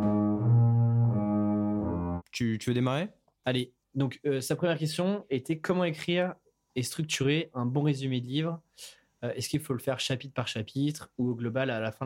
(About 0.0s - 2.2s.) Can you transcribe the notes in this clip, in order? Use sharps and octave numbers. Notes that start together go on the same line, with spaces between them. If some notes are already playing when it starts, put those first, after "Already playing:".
Already playing: G#2
A#2
G#2
F2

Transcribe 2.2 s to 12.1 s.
Tu, tu veux démarrer? Allez. Donc, euh, sa première question était comment écrire et structurer un bon résumé de livre? Euh, Est-ce qu'il faut le faire chapitre par chapitre ou au global à la fin